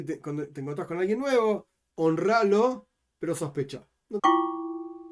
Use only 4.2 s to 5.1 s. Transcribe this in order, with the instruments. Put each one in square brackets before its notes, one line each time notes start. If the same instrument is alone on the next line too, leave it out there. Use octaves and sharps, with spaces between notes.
[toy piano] E4 F4 G5 C#6 D6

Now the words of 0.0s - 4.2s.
te, cuando te encontrás con alguien nuevo, honralo, pero sospecha. No